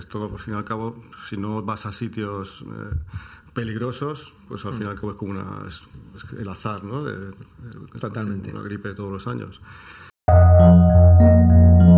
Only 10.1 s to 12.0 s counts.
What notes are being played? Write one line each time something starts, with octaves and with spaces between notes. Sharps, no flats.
F2 D#5 F#5
F3
F2
A#3
F2
F3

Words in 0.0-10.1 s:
esto, al fin y al cabo, si no vas a sitios eh, peligrosos, pues al fin y al mm. cabo es como una, es, el azar, ¿no? De, Totalmente. Una gripe todos los años.